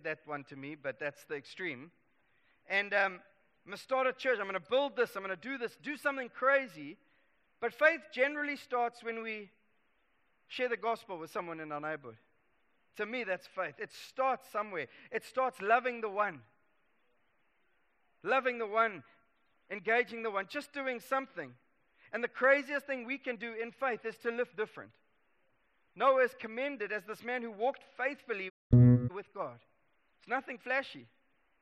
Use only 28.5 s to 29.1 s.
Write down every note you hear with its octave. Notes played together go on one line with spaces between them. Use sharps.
B2